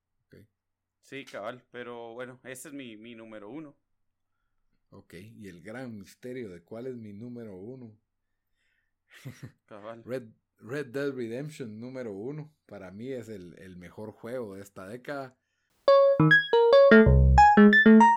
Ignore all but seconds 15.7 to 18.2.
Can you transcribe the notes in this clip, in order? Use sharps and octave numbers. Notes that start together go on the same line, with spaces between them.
C#5
D#3
G#6
A#4
C#5
A3
C2
G#5
G#3
A6
A3
A#5